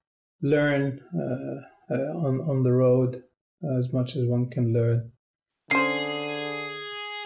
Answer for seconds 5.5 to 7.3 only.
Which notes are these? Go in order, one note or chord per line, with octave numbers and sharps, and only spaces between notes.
D3 C#4 G#4 C5 C7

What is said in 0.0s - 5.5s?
learn uh, uh, on on the road as much as one can learn,